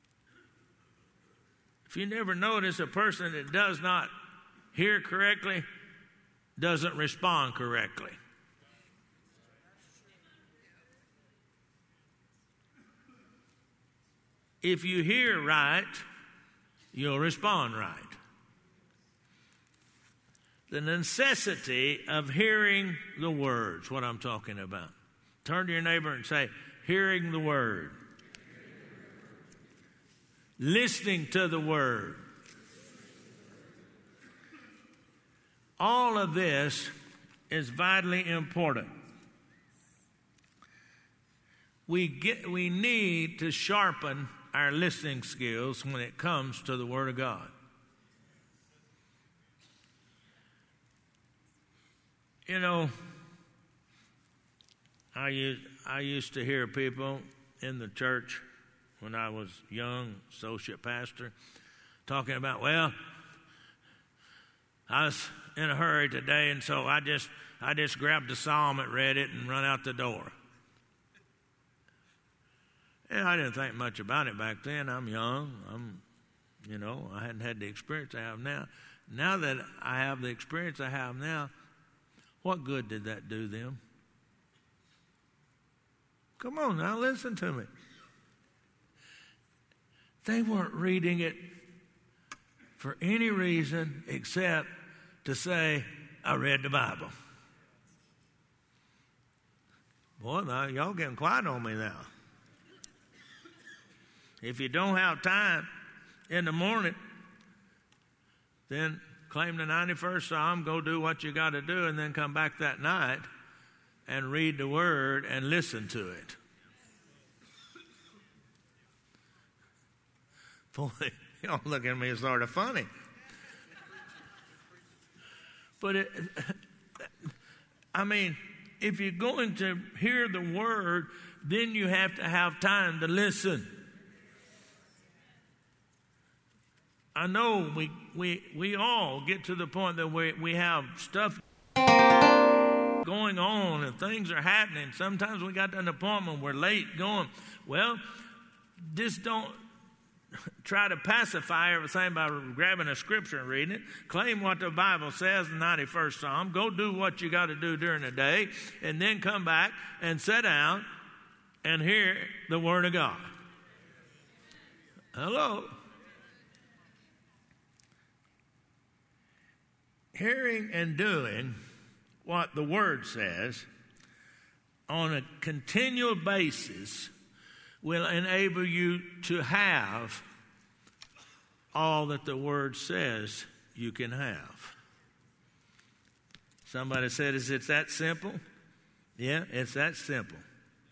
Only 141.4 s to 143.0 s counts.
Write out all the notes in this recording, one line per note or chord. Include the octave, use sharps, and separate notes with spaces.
C4
A#3
G4
F4
D4